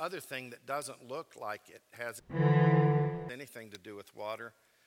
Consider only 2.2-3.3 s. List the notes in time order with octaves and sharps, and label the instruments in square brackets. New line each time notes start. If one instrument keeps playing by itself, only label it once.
[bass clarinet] D3 [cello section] E3 F3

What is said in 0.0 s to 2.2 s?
other thing that doesn't look like it has